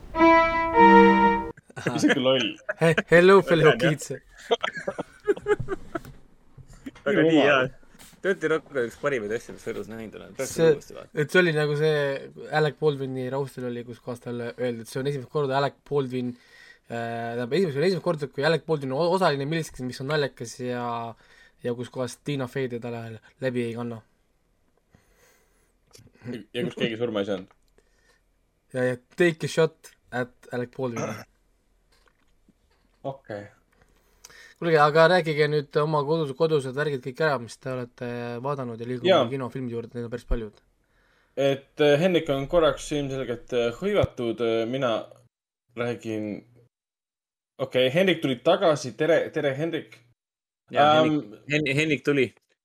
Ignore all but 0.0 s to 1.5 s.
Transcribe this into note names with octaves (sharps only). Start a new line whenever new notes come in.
E4
G3 E4 A#4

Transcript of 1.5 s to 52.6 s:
isegi loll. Hello fellow kids. aga nii hea. Dirty Rock on üks parimaid asju, mis elus näinud olen. See- et see oli nagu see Alec Baldwini raustel oli, kus kohas talle öeldi, et see on esimest korda Alec Baldwin äh, tähendab, esimest, esimest korda, kui Alec Baldwin on osaline milleski, mis on naljakas ja ja kus kohas Tina Fey teda lä- läbi ei kanna. ja kus keegi surma ei saanud. ja, ja take a shot at Alec Baldwin. okei okay.. kuulge, aga rääkige nüüd oma kodus, kodused värgid kõik ära, mis te olete vaadanud ja liigume kinofilmide juurde, neid on päris paljud. et äh, Hendrik on korraks ilmselgelt äh, hõivatud, mina räägin. Okei okay,, Hendrik tuli tagasi, tere, tere, Hendrik jaa, Ähm, Henrik, Henrik, Henrik tuli.